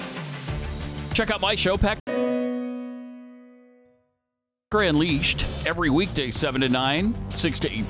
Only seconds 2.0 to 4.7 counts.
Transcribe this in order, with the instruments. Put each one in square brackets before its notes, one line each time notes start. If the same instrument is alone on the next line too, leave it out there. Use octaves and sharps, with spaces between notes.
[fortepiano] B3 C#5 D#5